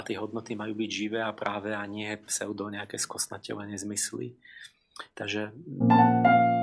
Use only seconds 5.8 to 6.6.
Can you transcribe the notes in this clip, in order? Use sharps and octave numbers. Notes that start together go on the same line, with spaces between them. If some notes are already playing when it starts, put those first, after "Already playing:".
Already playing: A#2 F3 A#3 C#4
A5
F#5
F5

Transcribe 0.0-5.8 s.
tie hodnoty majú byť živé a práve a nie pseudo nejaké skosnatelené zmysly. Takže